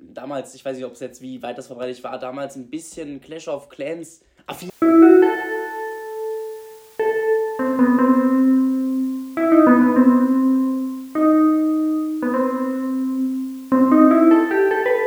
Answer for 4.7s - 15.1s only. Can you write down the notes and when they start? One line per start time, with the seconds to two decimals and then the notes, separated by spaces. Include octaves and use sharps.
4.82 E4
5.02 F#4
5.22 A4
6.99 A4
7.59 C4
7.79 B3
7.99 C4
9.37 E4
9.52 D#4
9.67 B3
9.81 B3
9.96 C4
11.15 D#4
12.23 B3
12.34 C4
13.72 C4
13.92 D#4
14.11 E4
14.31 A4
14.51 G4
14.71 A4
14.86 B4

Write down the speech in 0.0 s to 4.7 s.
damals, ich weiß nicht, ob es jetzt wie weit das verbreitet war, damals ein bisschen Clash of Clans Affin.